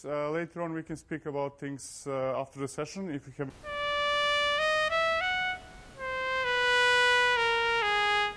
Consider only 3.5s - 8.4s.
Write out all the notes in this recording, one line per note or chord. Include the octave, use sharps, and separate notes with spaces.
D5
D#5
E5
F#5
C5
B4
A#4
G#4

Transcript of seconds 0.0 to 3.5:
Uh, later on, we can speak about things uh, after the session if you have